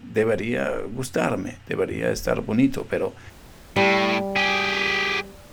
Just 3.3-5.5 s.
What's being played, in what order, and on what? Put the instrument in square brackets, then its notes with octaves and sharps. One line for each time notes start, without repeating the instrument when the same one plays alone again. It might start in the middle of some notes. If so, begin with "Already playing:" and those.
[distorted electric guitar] A2 [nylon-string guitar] G3
[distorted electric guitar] G4 G#4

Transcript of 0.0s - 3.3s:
debería gustarme, debería estar bonito, pero